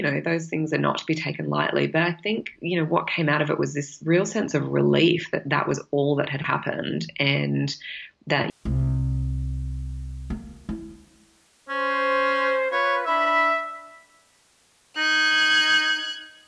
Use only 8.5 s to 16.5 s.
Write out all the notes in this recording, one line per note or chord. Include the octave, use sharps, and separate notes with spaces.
C2
A#3
E4
C#4 C5
F4 B4 C#5
D4 E5 B5
D#4 F#6 G#6